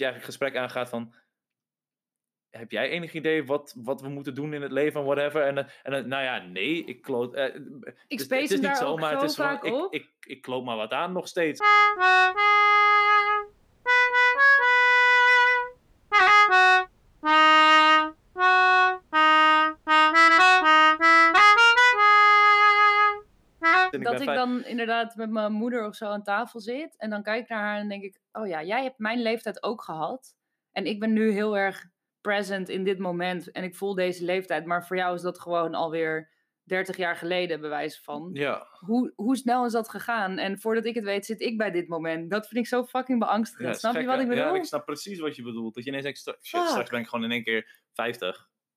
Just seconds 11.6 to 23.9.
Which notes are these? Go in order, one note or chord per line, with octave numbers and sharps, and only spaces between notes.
G#4
F#4
G#4
B4
B4
C#5
B4
G#4
F#4
G#4
F#4
D#4
F#4
D#4
D#4
E4
E4
F#4
D#4
E4
F#4
G#4
A#4
B4
G#4
E4
F#4